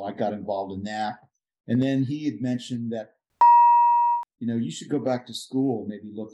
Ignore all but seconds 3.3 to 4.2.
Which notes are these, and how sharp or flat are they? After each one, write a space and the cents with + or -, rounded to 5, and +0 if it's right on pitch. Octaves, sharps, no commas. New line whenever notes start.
A#5 +35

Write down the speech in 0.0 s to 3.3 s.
I got involved in that. And then he had mentioned that